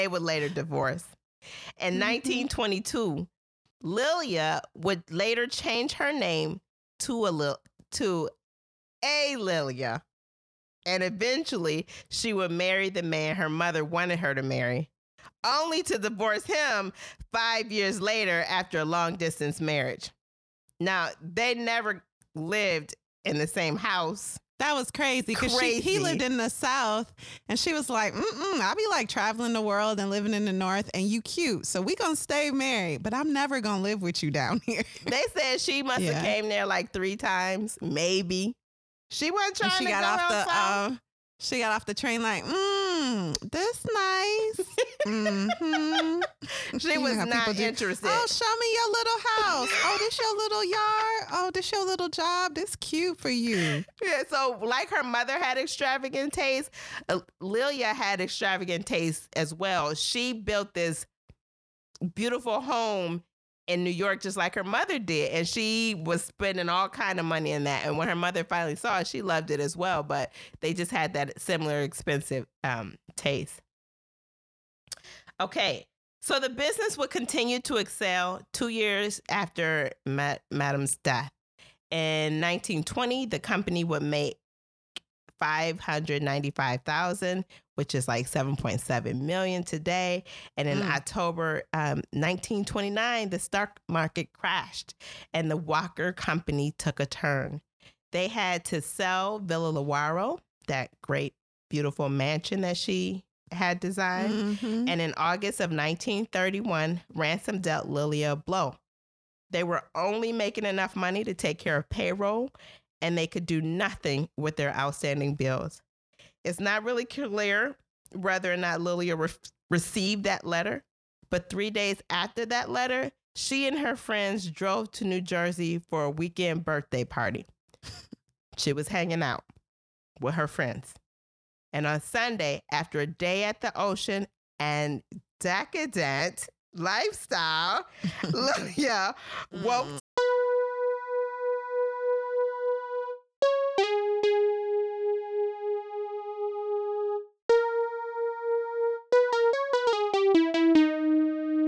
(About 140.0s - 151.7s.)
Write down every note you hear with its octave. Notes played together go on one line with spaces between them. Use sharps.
B4
C#5
G4
G#4
G#4
A#4
B4
A#4
C#5
B4
A#4
G#4
G4
E4
E4
D#4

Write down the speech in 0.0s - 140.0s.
they would later divorce. In Mhm. 1922, Lelia would later change her name to a Lil- to a Lelia, and eventually she would marry the man her mother wanted her to marry, only to divorce him five years later after a long distance marriage. Now they never lived in the same house. That was crazy because he lived in the South and she was like, Mm-mm, I be like traveling the world and living in the North and you cute. So we going to stay married, but I'm never going to live with you down here. They said she must have Yeah. came there like three times, maybe. She wasn't trying she to got go off out the um, she got off the train like, mm, this nice. mm-hmm. she you was not interested. Oh, show me your little house. Oh, this your little yard. Oh, this your little job. This cute for you. Yeah, so like her mother had extravagant taste, uh, Lelia had extravagant taste as well. She built this beautiful home in New York just like her mother did, and she was spending all kind of money in that. And when her mother finally saw it, she loved it as well. But they just had that similar expensive um, taste. Okay, so the business would continue to excel two years after Ma- Madam's death. In 1920, the company would make 595,000, which is like 7.7 million today. And in Mm. October um, 1929, the stock market crashed and the Walker Company took a turn. They had to sell Villa Lewaro, that great, beautiful mansion that she had designed. Mhm. And in August of 1931, Ransom dealt Lelia a blow. They were only making enough money to take care of payroll, and they could do nothing with their outstanding bills. It's not really clear whether or not Lelia re- received that letter, but three days after that letter, she and her friends drove to New Jersey for a weekend birthday party. she was hanging out with her friends. And on Sunday, after a day at the ocean and decadent lifestyle, Lelia woke